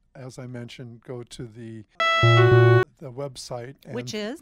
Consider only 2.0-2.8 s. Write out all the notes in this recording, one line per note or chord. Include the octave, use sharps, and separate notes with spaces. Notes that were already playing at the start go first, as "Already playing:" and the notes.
Already playing: E5
A#2
F#4
A#2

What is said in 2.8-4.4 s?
the website, and Which is?